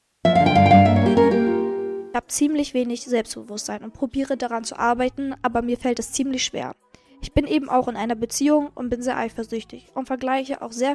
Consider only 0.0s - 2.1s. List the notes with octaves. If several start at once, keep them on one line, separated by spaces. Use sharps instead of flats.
F3 E5
F5
D3
G5
G2 F5
G5
G2 F5
A#3 E5
C#5
A#3 G4
C#4 A#4
A#3 G4
F4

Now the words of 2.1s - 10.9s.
habe ziemlich wenig Selbstbewusstsein und probiere daran zu arbeiten, aber mir fällt es ziemlich schwer. Ich bin eben auch in einer Beziehung und bin sehr eifersüchtig und vergleiche auch sehr